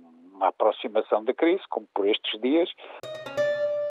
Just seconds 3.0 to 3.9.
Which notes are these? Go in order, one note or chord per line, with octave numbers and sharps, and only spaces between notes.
D#5
D#5
C#4
D5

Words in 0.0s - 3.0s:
uma aproximação da crise, como por estes dias,